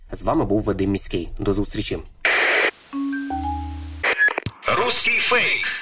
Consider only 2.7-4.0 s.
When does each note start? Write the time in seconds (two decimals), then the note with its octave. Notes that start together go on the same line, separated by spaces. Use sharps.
2.93 C#4
3.13 G6
3.30 D#2
3.43 G#5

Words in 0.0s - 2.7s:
З вами був Вадим Міський. До зустрічі.